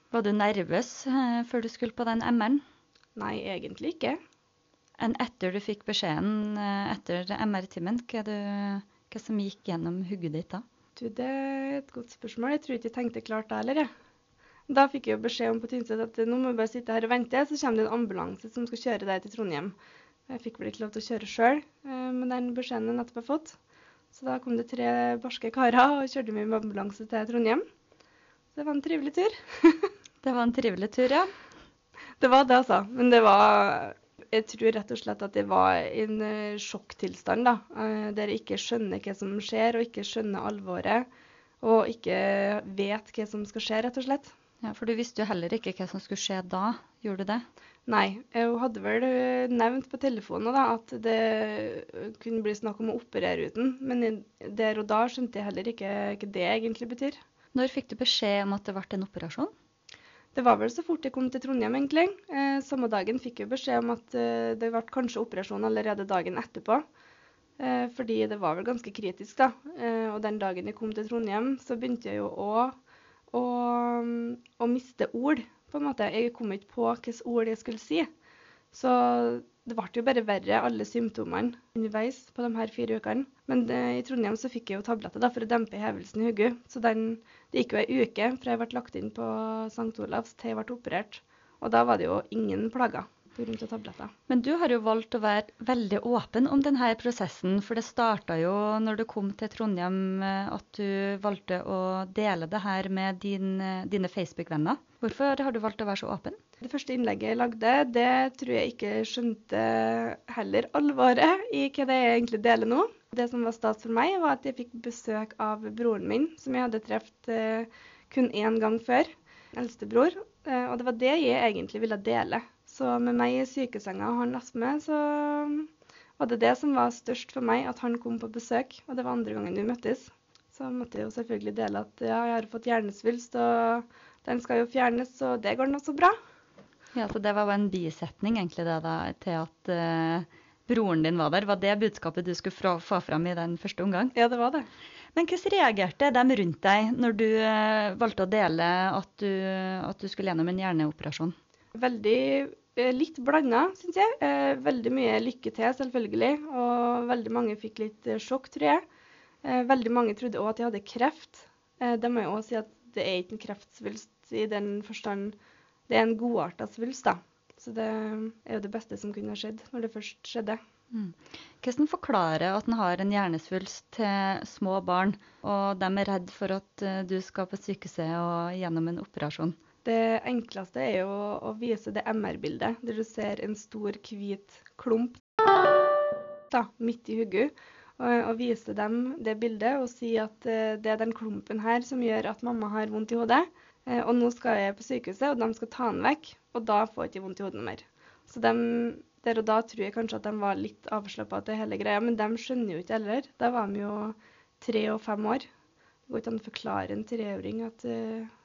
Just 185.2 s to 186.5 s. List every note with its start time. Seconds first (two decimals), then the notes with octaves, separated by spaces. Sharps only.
185.39 A4
185.47 G4
185.56 F#4
185.65 D5